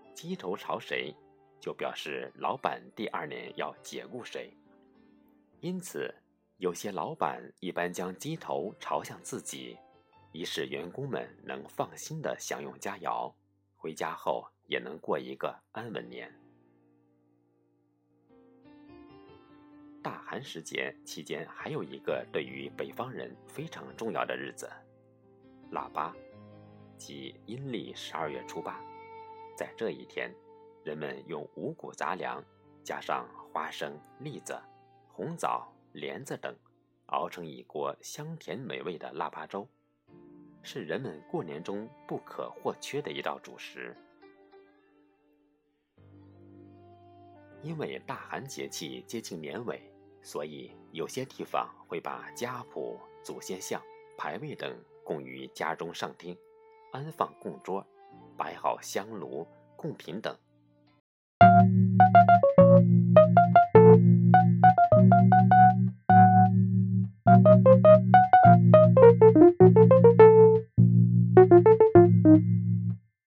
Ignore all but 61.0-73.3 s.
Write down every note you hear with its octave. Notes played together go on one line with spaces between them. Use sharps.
A2 F#3 F5
F#5
F5
F5
C#5
A#2 F3 C#5
D#5
F5
F5
A#2 F3 A4
F#5
F#5
F5
A#2 F#3 D#5
F5
F#5
F#5
A2 F#3 F#5
A#2 F#3 F5
D#5
C5
D#5
F#5
F#5
A#2 F3 F5
D#5
C5
A#4
A4
D#4
F4
A#2 F3 F#4
A4
C5
A#4
A4
A#2 F3
F#4
F4
A4
A4
A2 F3 F4
D#4